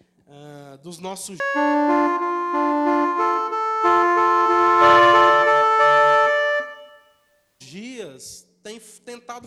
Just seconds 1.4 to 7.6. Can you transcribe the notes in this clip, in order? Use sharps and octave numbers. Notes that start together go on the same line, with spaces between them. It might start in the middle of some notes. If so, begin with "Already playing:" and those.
Already playing: C#5
D4
F4
F4
D4
F4
A4
A4
F4
A4
F4
D5
A4
A4
D5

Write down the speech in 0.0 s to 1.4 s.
uh, dos nossos